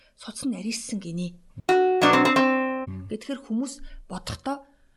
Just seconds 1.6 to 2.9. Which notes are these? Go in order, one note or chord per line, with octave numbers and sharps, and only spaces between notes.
F#4
B2 F#3 D4
C4
C4
C4